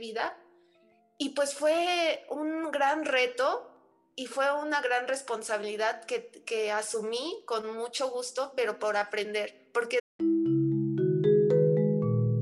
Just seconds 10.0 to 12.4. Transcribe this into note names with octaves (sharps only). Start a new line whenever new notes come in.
G#3 E4
C#3 E4
G#3
D#3 F#4
G#3 G#4
D#3 B4
G#3
A#2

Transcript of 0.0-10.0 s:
vida. Y pues fue un gran reto y fue una gran responsabilidad que, que, asumí con mucho gusto, pero por aprender, porque